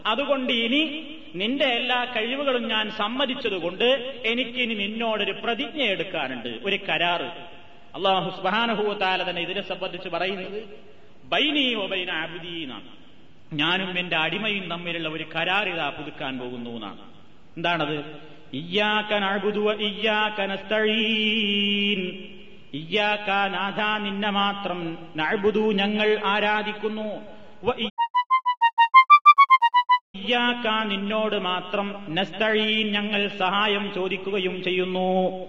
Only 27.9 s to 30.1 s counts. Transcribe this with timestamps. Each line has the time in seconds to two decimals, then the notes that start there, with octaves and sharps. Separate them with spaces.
27.98 A#5
28.15 B5
28.30 C6
28.46 B5
28.62 A#5
28.78 A#5
28.94 C6
29.10 D6
29.26 D6
29.38 C#6
29.50 C6
29.62 A#5
29.74 B5
29.89 B5